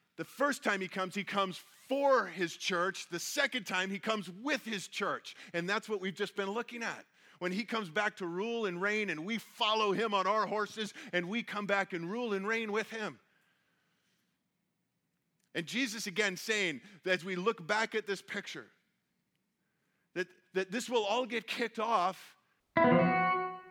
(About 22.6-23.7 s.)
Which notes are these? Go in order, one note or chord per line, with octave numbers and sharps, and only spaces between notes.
E4
B3
F3
F#4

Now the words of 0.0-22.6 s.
the first time he comes, he comes for his church. The second time, he comes with his church. And that's what we've just been looking at when he comes back to rule and reign, and we follow him on our horses, and we come back and rule and reign with him. And Jesus again saying that as we look back at this picture, that, that this will all get kicked off